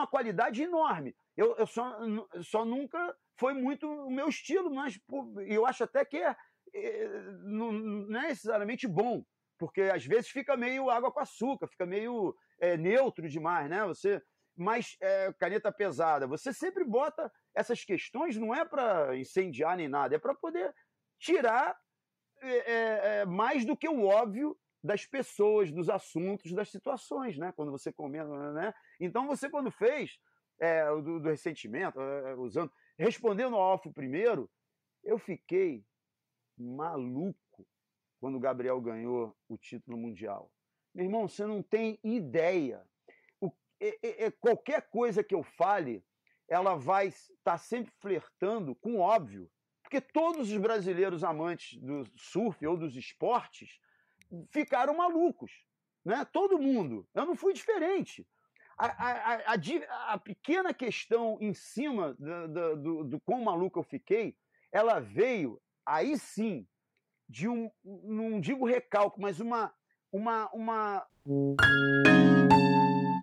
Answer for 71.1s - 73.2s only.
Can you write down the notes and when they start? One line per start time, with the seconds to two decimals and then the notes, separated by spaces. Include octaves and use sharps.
71.27 C#3
71.59 C#3 F6 G#6
72.05 F#3 C4 D#4 G#6
72.50 A5